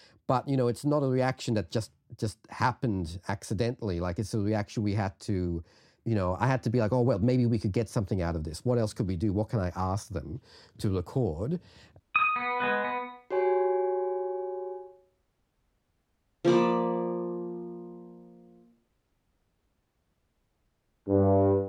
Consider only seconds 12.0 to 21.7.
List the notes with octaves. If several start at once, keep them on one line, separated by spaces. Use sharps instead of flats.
D#6
B3
G#3 B3 B4
B3
F#4 G4 C#5 G#5
F3 A#3 D5 B5
G2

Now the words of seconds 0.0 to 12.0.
But you know, it's not a reaction that just just happened accidentally. Like it's a reaction we had to you know, I had to be like, oh, well, maybe we could get something out of this. What else could we do? What can I ask them to record?